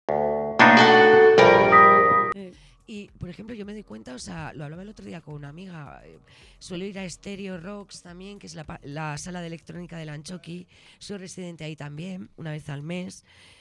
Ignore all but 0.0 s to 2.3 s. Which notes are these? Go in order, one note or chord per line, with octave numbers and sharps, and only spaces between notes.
D2
A2 A#3 B3 D4 D#4
F#4 A4 F#5
A#1 G2 G3 A#4
D#6 A#6 B6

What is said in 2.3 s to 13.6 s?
Eh, Y, por ejemplo, yo me doy cuenta, o sea, lo hablaba el otro día con una amiga, eh, suelo ir a Stereo Rocks también, que es la, sala de electrónica del Anchoqui, soy residente ahí también, una vez al mes,